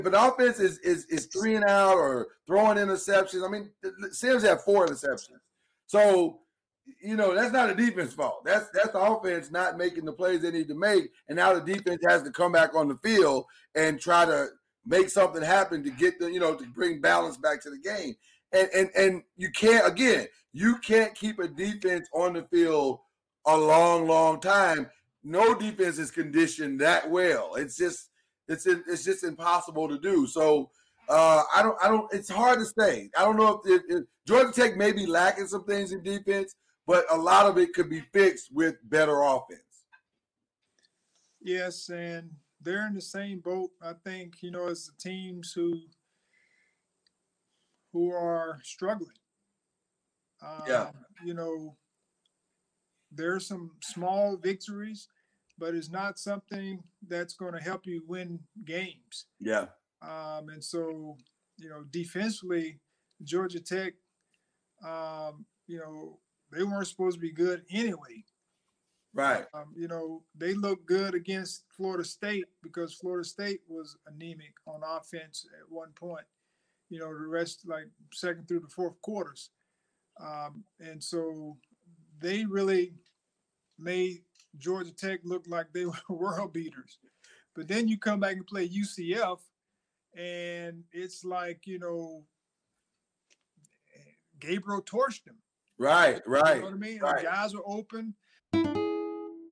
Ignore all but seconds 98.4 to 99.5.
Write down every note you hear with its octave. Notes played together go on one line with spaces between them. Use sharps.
E4
D4
G#4